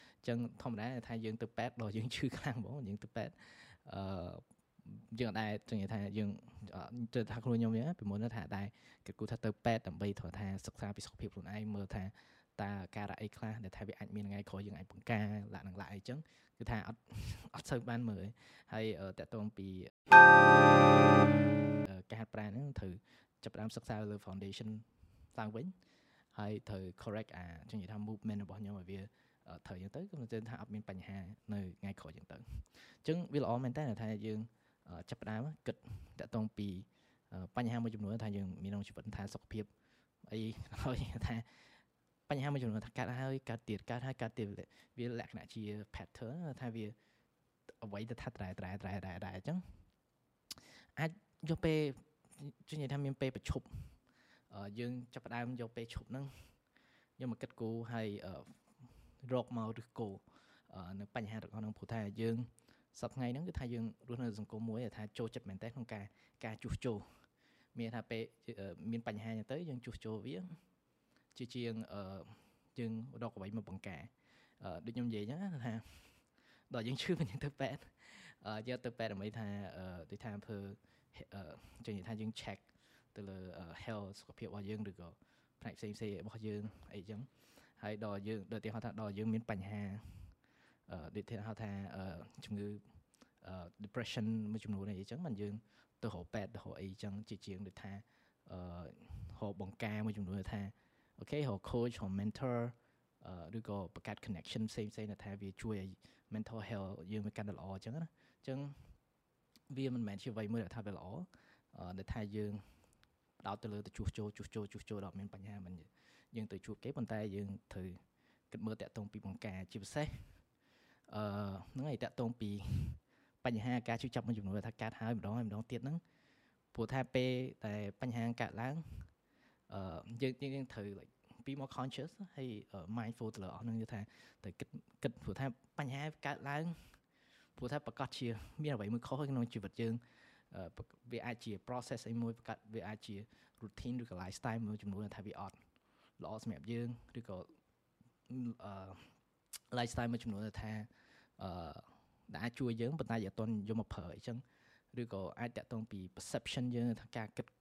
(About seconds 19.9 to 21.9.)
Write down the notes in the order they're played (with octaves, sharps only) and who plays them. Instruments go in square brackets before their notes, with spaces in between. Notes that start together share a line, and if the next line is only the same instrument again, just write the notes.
[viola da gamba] G#2 C#3 D4 [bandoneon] F3 G4 D#6 [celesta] A5 G6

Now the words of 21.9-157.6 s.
ការហាត់ប្រាណហ្នឹងត្រូវ ចាប់ផ្ដើមសិក្សាលើ foundation ឡើងវិញ ហើយត្រូវ correct អាចឹងនិយាយថា movement របស់ខ្ញុំឲ្យវា ត្រូវចឹងទៅគឺមិនថាអត់មានបញ្ហានៅថ្ងៃក្រោយចឹងទៅអញ្ចឹងវាល្អមែនតើថាយើងចាប់ផ្ដើមគិតតកតងពីបញ្ហាមួយចំនួនថាយើងមានក្នុងជីវិតថាសុខភាពអីហើយថាបញ្ហាមួយចំនួនថាកាត់ហើយកាត់ទៀតកាត់ហើយកាត់ទៀតវាលក្ខណៈជា pattern ថាវា អ្វីទៅថាត្រែត្រែត្រែត្រែត្រែអញ្ចឹងអាចយកពេលជួយនិយាយថាមានពេលប្រឈប់យើងចាប់ផ្ដើមយកពេលឈប់ហ្នឹងយកមកគិតគូរហើយរកមកឬគោនៅបញ្ហារបស់ហ្នឹងព្រោះថាយើងសប្តាហ៍ថ្ងៃហ្នឹងគឺថាយើងរស់នៅសង្គមមួយថាចូលចិត្តមែនតើក្នុងការការជួសជុលមានថាពេលមានបញ្ហាអញ្ចឹងទៅយើងជួសជុលវាជាជាងយើងរកអ្វីមកបង្ការដូចខ្ញុំនិយាយអញ្ចឹងថាដល់យើងឈឺយើងទៅពេទ្យយកទៅពេទ្យដើម្បីថាដូចថាធ្វើ ចង់និយាយថាយើង check ទៅលើ health សុខភាពរបស់យើងឬក៏ ផ្នែកផ្សេងផ្សេងរបស់យើងអីចឹងហហើយដល់យើងដល់ទីហៅថាដល់យើងមានបញ្ហាអឺដូចហៅថាជំងឺ depression មួយចំនួនអីចឹងមិនយើង ទៅរកពេទ្យទៅរកអីចឹងជាជាងដូចថាអឺរកបង្ការមួយចំនួនថា អូខេរក coach រក mentor ឬក៏បង្កើត connection ផ្សេងផ្សេងថាវាជួយឲ្យ mental health យើងវាកាន់តែល្អអញ្ចឹងណា អញ្ចឹងវាមិនមែនជាអ្វីមួយដែលថាវាល្អដែលថាយើងផ្ដោតទៅលើទៅជួសជុលជួសជុលជួសជុលដល់មានបញ្ហាមិនយើងទៅជួបគេប៉ុន្តែយើងត្រូវគិតមើលតាក់ទងពីបង្ការជាពិសេសអឺហ្នឹងឯងតាក់ទងពីបញ្ហាការជួបចាប់មួយចំនួនថាកាត់ហើយម្ដងហើយម្ដងទៀតហ្នឹងព្រោះថាពេលតែបញ្ហាកើតឡើងអឺ យើងយើងត្រូវ like be more conscious ហើយ mindful ទៅលើអស់ហ្នឹងគឺថា ទៅគិតគិតព្រោះថាបញ្ហាកើតឡើងព្រោះថាប្រកាសជាមានអ្វីមួយខុសក្នុងជីវិតយើង វាអាចជា process អីមួយប្រកាសវាអាចជា routine ឬក៏ lifestyle មួយចំនួនថាវាអត់ ល្អសម្រាប់យើងឬក៏អឺ lifestyle មួយចំនួនថា អឺដែលអាចជួយយើងប៉ុន្តែយើងអត់ទាន់យកមកប្រើអញ្ចឹង ឬក៏អាចតាក់ទងពី perception យើងថាការគិត